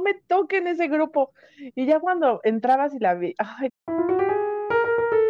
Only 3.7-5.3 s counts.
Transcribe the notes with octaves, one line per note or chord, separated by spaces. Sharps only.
E4
F4
F#4
G4
G#4
A#4
A#4
A#4
A4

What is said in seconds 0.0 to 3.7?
me toquen ese grupo. Y ya cuando entrabas y la vi, ay,